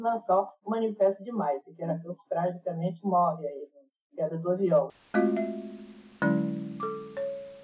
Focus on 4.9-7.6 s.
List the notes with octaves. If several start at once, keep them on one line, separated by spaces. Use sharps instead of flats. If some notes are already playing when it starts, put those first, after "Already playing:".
G#3 A3 C4 F4 F#4 D#5
E5
D3 F#3 G#3 C#4 E4 D5
A4 D6
C#5